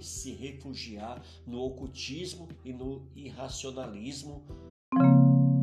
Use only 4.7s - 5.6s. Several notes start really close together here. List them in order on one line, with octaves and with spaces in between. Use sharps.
C4 F3 C#3 A#3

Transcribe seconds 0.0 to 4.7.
se refugiar no ocultismo e no irracionalismo